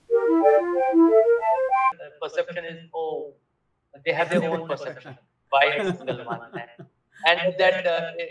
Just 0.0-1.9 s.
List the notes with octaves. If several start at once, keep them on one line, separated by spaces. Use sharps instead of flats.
G4 A#4
E4
A4 D5 G5
F4
C5 G5
E4
A4 E5
A#4
E5 A5
C5
G5 C6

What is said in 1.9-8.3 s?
uh, perception is, oh, they have their own perception. Why a single one? And that, uh,